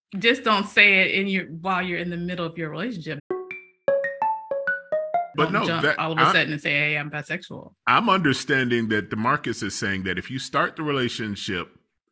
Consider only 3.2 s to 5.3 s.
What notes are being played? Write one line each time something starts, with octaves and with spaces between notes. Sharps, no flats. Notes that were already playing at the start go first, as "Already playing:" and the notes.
F#4
D7
C#5
A#6
A5
C#5
F#6
D#5
F5